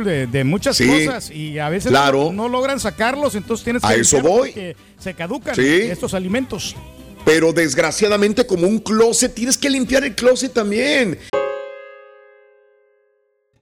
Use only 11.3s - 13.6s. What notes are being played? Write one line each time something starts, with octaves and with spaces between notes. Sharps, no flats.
G#4 C5 C#5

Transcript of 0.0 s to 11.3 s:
de, muchas cosas y a veces no, logran sacarlos, entonces tienes que a eso voy. se caducan estos alimentos. Pero desgraciadamente como un closet, tienes que limpiar el closet también.